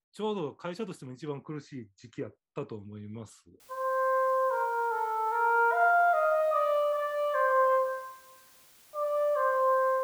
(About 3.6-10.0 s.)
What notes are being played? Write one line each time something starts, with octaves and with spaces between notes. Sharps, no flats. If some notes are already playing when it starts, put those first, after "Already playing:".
C5
A#4
A4
A#4
F5
D#5
D5
D5
C5
D5
C5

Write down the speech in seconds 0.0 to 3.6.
ちょうど会社としても一番苦しい時期やったと思います。